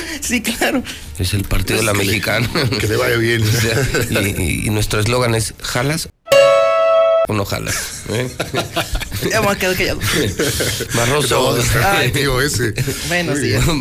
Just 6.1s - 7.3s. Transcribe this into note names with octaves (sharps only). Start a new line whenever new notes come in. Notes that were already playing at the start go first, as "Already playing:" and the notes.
C#5 E5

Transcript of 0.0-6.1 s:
Sí, claro. Es el Partido de la Que le- Mexicana. que le vaya bien. O sea, y, y- y nuestro eslogan es, ¿jalas